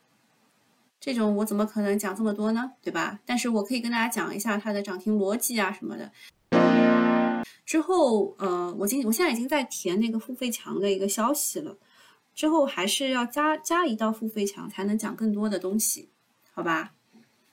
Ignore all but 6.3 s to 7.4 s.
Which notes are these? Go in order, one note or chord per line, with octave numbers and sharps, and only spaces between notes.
F3 A#3 C4 D4 F4 D#5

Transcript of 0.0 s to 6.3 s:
这种我怎么可能讲这么多呢？对吧？但是我可以跟大家讲一下它的涨停逻辑啊什么的。